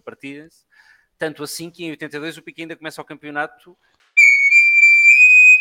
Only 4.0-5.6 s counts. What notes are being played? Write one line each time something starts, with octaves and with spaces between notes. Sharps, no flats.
D7
C#7
D7
D7
D#7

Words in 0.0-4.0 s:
a partirem-se. Tanto assim que em 82 o Piquet ainda começa o campeonato